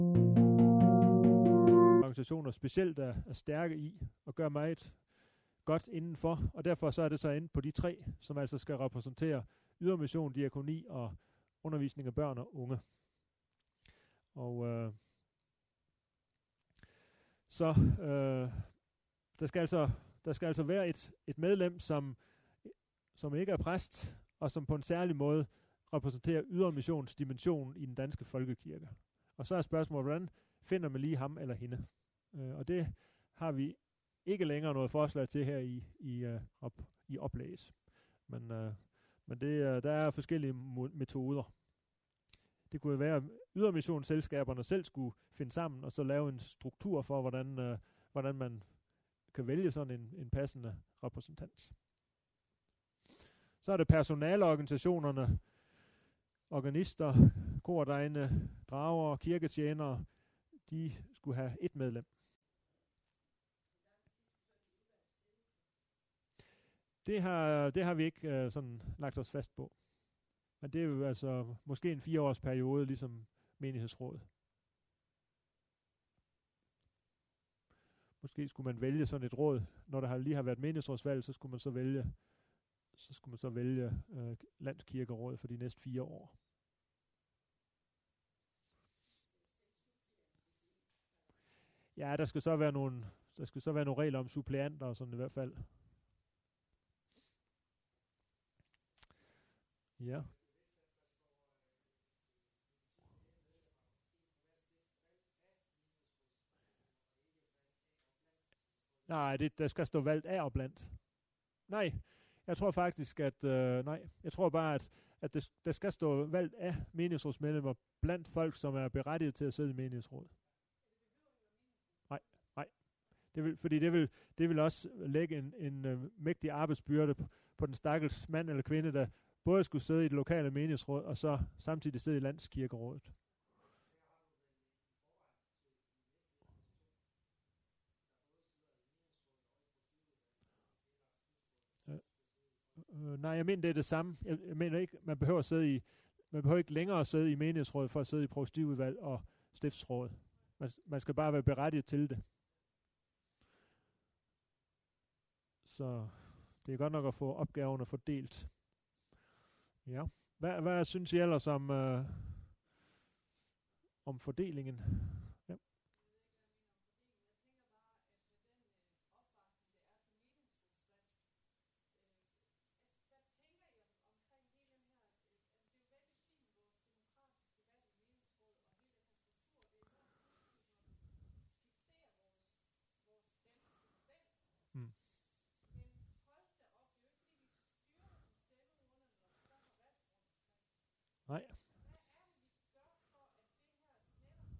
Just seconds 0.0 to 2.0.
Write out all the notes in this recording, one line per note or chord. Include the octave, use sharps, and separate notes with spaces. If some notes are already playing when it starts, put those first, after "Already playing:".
Already playing: F3
A#2
A#3
A#3
F#3
F#3
A#3
F4
F4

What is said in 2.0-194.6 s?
organisationer specielt er, er stærke i og gør meget godt indenfor, og derfor så er det så inde på de tre, som altså skal repræsentere ydermission, diakoni og undervisning af børn og unge. Og øh, så øh, der skal altså der skal altså være et, et medlem, som, som ikke er præst, og som på en særlig måde repræsenterer ydermissionsdimensionen i den danske folkekirke. Og så er spørgsmålet, hvordan finder man lige ham eller hende? Øh, og det har vi ikke længere noget forslag til her i, i, uh, op, i oplæs. Men, uh, men det, uh, der er forskellige metoder. Det kunne være, at ydermissionsselskaberne selv skulle finde sammen og så lave en struktur for, hvordan, uh, hvordan man kan vælge sådan en, en passende repræsentant. Så er det personalorganisationerne, organister, kordegne, drager, kirketjenere, de skulle have et medlem. Det har, det har vi ikke øh, sådan lagt os fast på. Men det er jo altså måske en fireårs periode, ligesom menighedsråd. Måske skulle man vælge sådan et råd, når der lige har været menighedsrådsvalg, så skulle man så vælge, så skulle man så vælge øh, landskirkerådet for de næste fire år. Ja, der skal så være nogle, der skal så være nogle regler om suppleanter og sådan i hvert fald. Ja. Nej, det, der skal stå valgt af og blandt. Nej, jeg tror faktisk, at øh, nej, jeg tror bare, at, at det, der skal stå valgt af menighedsrådsmedlemmer blandt folk, som er berettiget til at sidde i menighedsrådet. Det vil, fordi det vil, det vil også lægge en, en øh, mægtig arbejdsbyrde på, på den stakkels mand eller kvinde, der både skulle sidde i det lokale menighedsråd, og så samtidig sidde i landskirkerådet. Øh, øh, nej, jeg mener, det er det samme. Jeg, jeg mener ikke, man behøver at sidde i, man behøver ikke længere at sidde i menighedsrådet for at sidde i provstiudvalg og stiftsråd. Man, man skal bare være berettiget til det. Så det er godt nok at få opgaverne fordelt. Ja. Hvad, hvad synes I ellers om, øh, om fordelingen? Nej.